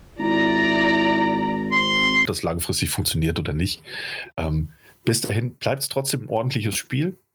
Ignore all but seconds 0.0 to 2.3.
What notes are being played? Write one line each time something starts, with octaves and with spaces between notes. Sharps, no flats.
G#1 E4 D5 A#5
C4 C6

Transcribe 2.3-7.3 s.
das langfristig funktioniert oder nicht. Ähm, bis dahin bleibt es trotzdem ein ordentliches Spiel.